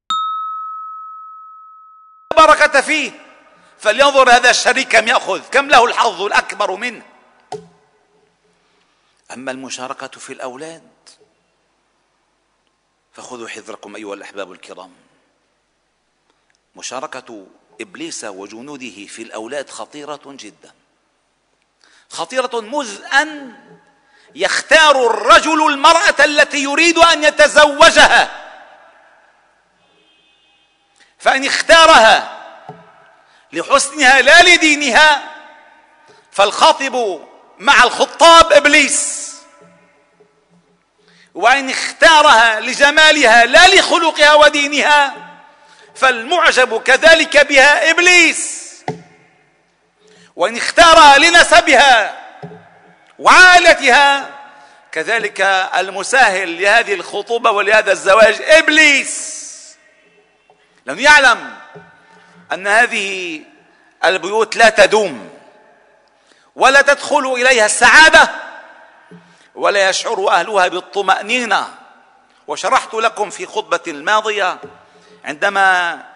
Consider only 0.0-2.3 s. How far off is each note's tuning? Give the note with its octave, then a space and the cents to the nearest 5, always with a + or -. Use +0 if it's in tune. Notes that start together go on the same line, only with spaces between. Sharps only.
E6 -40